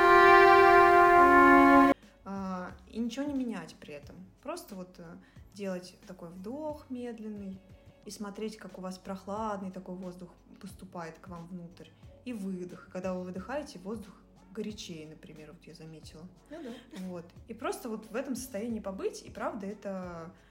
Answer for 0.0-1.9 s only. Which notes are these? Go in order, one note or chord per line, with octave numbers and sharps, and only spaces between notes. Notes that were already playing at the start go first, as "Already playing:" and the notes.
Already playing: F4 G4
C#4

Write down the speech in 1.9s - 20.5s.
А, и ничего не менять при этом. Просто вот э, делать такой вдох медленный и смотреть, как у вас прохладный такой воздух поступает к вам внутрь. И выдох. И когда вы выдыхаете, воздух горячее, например, вот я заметила. Ну да. Вот. И просто вот в этом состоянии побыть, и правда это